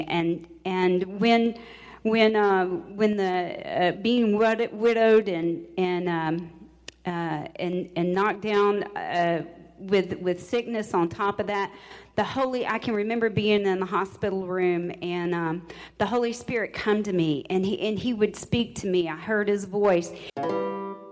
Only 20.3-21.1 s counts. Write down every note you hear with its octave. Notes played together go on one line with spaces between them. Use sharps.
C#3
E3
G3